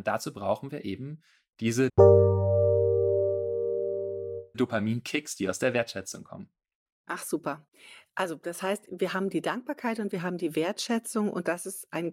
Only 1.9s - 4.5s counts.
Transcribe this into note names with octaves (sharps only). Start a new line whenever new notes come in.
G2 G4 A#4 D5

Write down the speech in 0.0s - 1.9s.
dazu brauchen wir eben diese